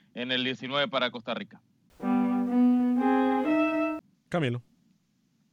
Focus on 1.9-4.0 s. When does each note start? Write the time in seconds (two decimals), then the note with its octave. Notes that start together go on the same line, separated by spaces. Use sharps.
2.01 G3 B3
2.48 B3
2.98 C4 G#4
3.46 D#4 E5